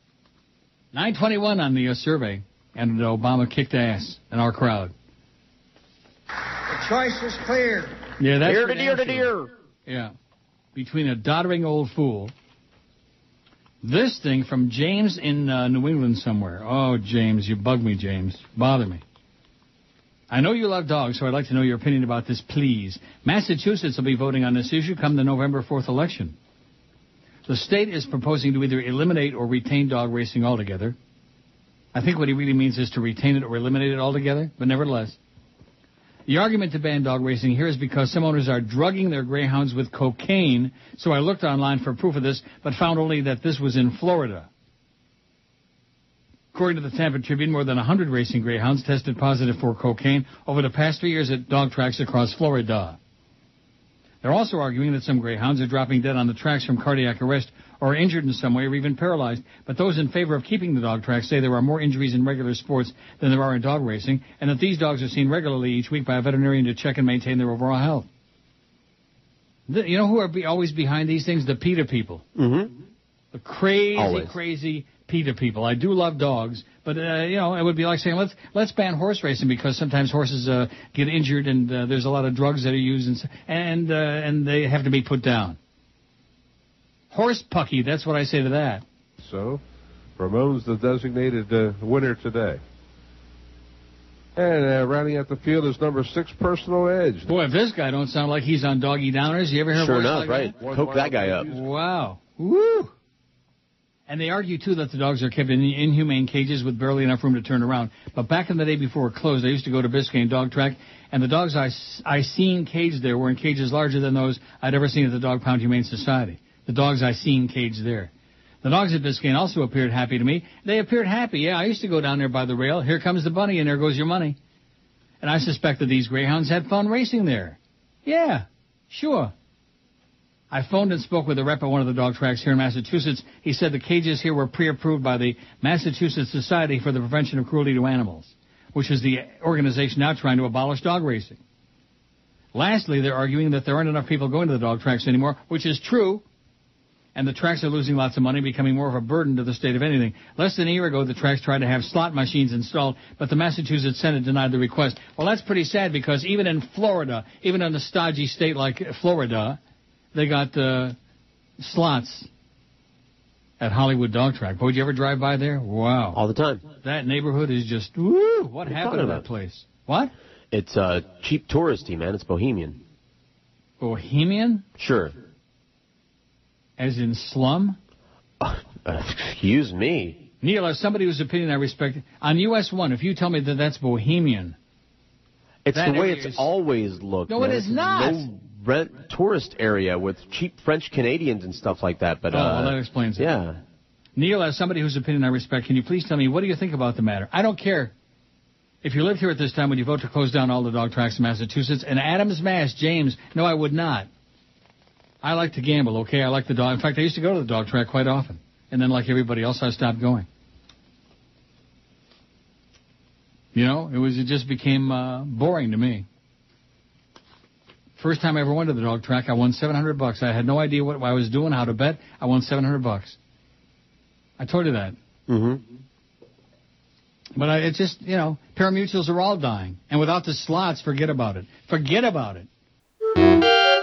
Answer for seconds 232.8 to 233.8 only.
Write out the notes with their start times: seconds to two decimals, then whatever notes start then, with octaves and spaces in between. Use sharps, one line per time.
233.01 A4
233.16 F#2 E4
233.42 G4 A#4 F5
233.64 C#5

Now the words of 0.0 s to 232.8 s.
921 on the uh, survey, and Obama kicked ass in our crowd. The choice is clear. Yeah, that's Dear for to dear to damn. Yeah. Between a doddering old fool. This thing from James in uh, New England somewhere. Oh, James, you bug me, James. Bother me. I know you love dogs, so I'd like to know your opinion about this, please. Massachusetts will be voting on this issue come the November 4th election. The state is proposing to either eliminate or retain dog racing altogether. I think what he really means is to retain it or eliminate it altogether, but nevertheless. The argument to ban dog racing here is because some owners are drugging their greyhounds with cocaine, so I looked online for proof of this, but found only that this was in Florida. According to the Tampa Tribune, more than 100 racing greyhounds tested positive for cocaine over the past three years at dog tracks across Florida. They're also arguing that some greyhounds are dropping dead on the tracks from cardiac arrest or injured in some way or even paralyzed. But those in favor of keeping the dog tracks say there are more injuries in regular sports than there are in dog racing, and that these dogs are seen regularly each week by a veterinarian to check and maintain their overall health. The- you know who are be, always behind these things? The PETA people. Mm-hmm. The crazy, Always. crazy PETA people. I do love dogs, but uh, you know, it would be like saying let's let's ban horse racing because sometimes horses uh, get injured and uh, there's a lot of drugs that are used and and uh, and they have to be put down. Horse pucky, that's what I say to that. So, Ramon's the designated uh, winner today. And uh, rounding out the field is number six, Personal Edge. Boy, if this guy don't sound like he's on doggy downers, you ever hear a Sure voice enough, like right. that? Coke that guy up. Wow. Woo! And they argue too that the dogs are kept in inhumane cages with barely enough room to turn around. But back in the day before it closed, I used to go to Biscayne Dog Track, and the dogs I, I seen caged there were in cages larger than those I'd ever seen at the Dog Pound Humane Society. The dogs I seen caged there. The dogs at Biscayne also appeared happy to me. They appeared happy, yeah. I used to go down there by the rail. Here comes the bunny, and there goes your money. And I suspect that these greyhounds had fun racing there. Yeah, sure. I phoned and spoke with a rep at one of the dog tracks here in Massachusetts. He said the cages here were pre-approved by the Massachusetts Society for the Prevention of Cruelty to Animals, which is the organization now trying to abolish dog racing. Lastly, they're arguing that there aren't enough people going to the dog tracks anymore, which is true. And the tracks are losing lots of money, becoming more of a burden to the state of anything. Less than a year ago, the tracks tried to have slot machines installed, but the Massachusetts Senate denied the request. Well, that's pretty sad because even in Florida, even in a stodgy state like Florida, they got uh, slots at Hollywood Dog Track. Boy, did you ever drive by there? Wow. All the time. That neighborhood is just, woo, what you happened to about? that place? What? It's uh, cheap touristy, man. It's bohemian. Bohemian? Sure. As in slum? Uh, excuse me. Neil, as somebody whose opinion I respect, on US 1, if you tell me that that's Bohemian, It's That the way it's always looked. No, man. it is not. No rent tourist area with cheap French Canadians and stuff like that. But Oh, uh, well, that explains it. Yeah. Neil, as somebody whose opinion I respect, can you please tell me what do you think about the matter? I don't care. If you lived here at this time, would you vote to close down all the dog tracks in Massachusetts? And Adams, Mass, James, no, I would not. I like to gamble, okay? I like the dog. In fact, I used to go to the dog track quite often. And then, like everybody else, I stopped going. You know, it was it just became uh, boring to me. First time I ever went to the dog track, I won 700 bucks. I had no idea what I was doing, how to bet. I won 700 bucks. I told you that. Mm-hmm. But I, it's just, you know, parimutuels are all dying. And without the slots, forget about it. Forget about it.